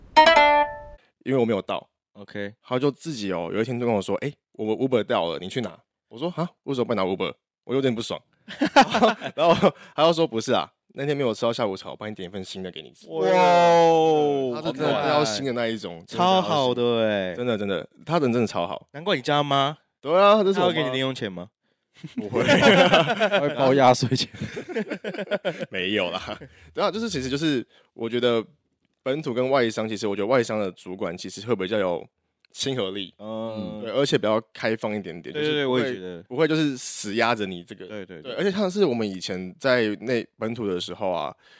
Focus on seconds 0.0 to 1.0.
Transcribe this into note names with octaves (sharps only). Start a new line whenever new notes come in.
D#4
E4
D4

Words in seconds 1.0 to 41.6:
因为我没有到，OK，他就自己哦，有一天就跟我说，哎，我 Uber 掉了，你去拿。我说啊，为什么不拿 Uber？我有点不爽，然后他就说不是啊，那天没有吃到下午茶，我帮你点一份新的给你吃。哇，他是真的要新的那一种，超好的哎，真的真的，他人真的超好，难怪你家妈，对啊，这是他会给你零用钱吗？不会，会包压岁钱，没有啦。对啊，就是其实就是我觉得本土跟外商，其实我觉得外商的主管其实会比较有亲和力，嗯，对，而且比较开放一点点。对对对，我也觉得。不会就是死压着你这个。对对对，而且像是我们以前在那本土的时候啊，